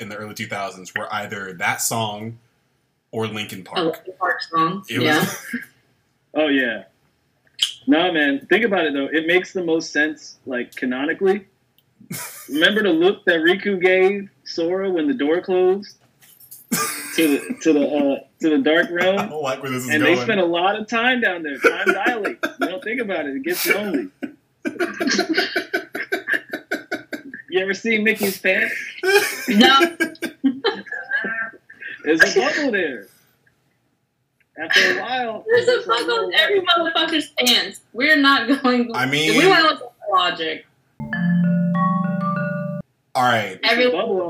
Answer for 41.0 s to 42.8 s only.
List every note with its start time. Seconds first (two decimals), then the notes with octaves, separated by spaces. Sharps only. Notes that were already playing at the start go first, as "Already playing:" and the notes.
Already playing: D3 A3
41.13 F3
41.44 D3
41.74 G3 C#6
42.05 D3
42.21 D6
42.36 D3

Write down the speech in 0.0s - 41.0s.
in the early two thousands, were either that song or Linkin a Park. Linkin Park song. It yeah. was Oh yeah. No man, think about it though. It makes the most sense, like canonically. Remember the look that Riku gave Sora when the door closed to the to the uh, to the dark realm. I realm, don't like where this is and going. they spent a lot of time down there. Time dilates. You don't think about it; it gets lonely. You ever see Mickey's pants? No. There's a bubble there. After a while, There's a it's like, fuck on oh, every motherfucker's pants. We're not going. I mean- we want to look at logic.